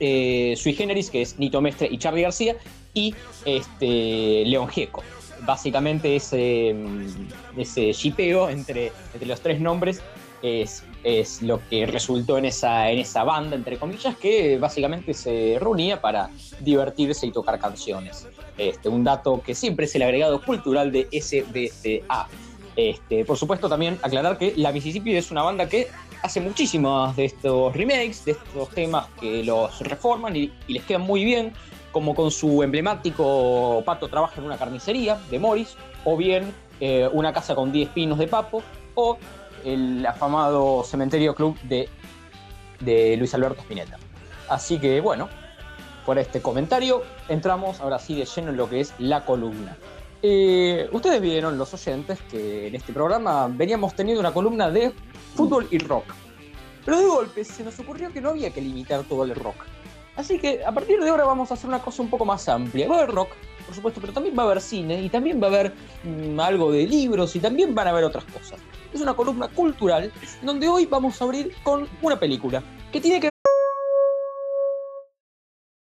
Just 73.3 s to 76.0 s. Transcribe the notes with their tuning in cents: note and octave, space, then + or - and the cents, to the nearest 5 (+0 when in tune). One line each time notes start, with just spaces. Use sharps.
C#5 -5